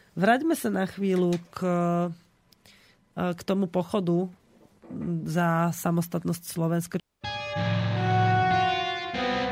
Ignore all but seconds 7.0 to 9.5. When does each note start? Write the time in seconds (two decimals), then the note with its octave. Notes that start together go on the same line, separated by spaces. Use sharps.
7.24 G#4 D5
7.56 F2 A2
7.92 F#4
8.51 F4
9.14 G3 B3 C4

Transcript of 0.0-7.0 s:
vráťme sa na chvíľu k, e, k tomu pochodu za samostatnosť Slovenska.